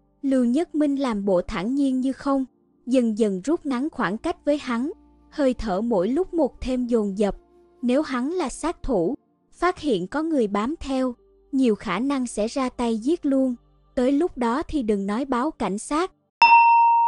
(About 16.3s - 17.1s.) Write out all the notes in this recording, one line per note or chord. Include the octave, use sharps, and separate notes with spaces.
A#5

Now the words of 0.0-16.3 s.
Lưu Nhất Minh làm bộ thẳng nhiên như không, dần dần rút ngắn khoảng cách với hắn, hơi thở mỗi lúc một thêm dồn dập. Nếu hắn là sát thủ, phát hiện có người bám theo, nhiều khả năng sẽ ra tay giết luôn. Tới lúc đó thì đừng nói báo cảnh sát,